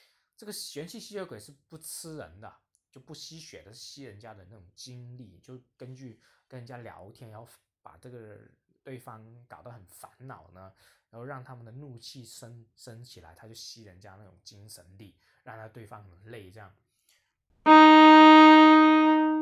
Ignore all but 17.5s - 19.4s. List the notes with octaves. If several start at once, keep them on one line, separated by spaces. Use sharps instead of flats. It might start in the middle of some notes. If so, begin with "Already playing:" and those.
D#4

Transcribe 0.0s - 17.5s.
这个元气吸血鬼是不吃人的，就不吸血的，吸人家的那种精力，就根据跟人家聊天，然后把这个对方搞得很烦恼呢，然后让他们的怒气升升起来，他就吸人家那种精神力，让他对方很累，这样